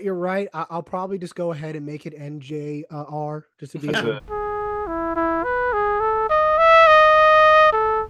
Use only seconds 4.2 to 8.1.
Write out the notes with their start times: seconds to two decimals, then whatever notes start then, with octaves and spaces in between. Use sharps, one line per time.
4.30 G#4
4.87 E4
5.16 E4
5.44 B4
5.73 G#4
6.00 A4
6.30 D#5
6.58 E5
6.87 D#5
7.72 A4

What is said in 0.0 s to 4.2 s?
You're right. I, I'll probably just go ahead and make it NJR just to be a little